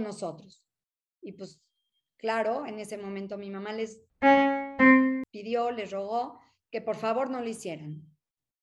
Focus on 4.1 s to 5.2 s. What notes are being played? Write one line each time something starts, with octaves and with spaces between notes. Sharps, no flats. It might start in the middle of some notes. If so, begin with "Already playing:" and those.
C#4
C4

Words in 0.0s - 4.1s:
nosotros. Y pues claro, en ese momento mi mamá les